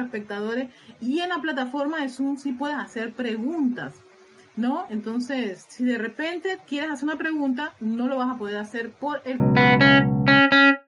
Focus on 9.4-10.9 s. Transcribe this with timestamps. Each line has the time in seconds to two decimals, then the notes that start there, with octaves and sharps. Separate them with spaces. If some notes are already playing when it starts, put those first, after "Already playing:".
Already playing: C#2 B2 F#3
9.57 B3
9.81 C#4
10.28 C#4
10.52 C#4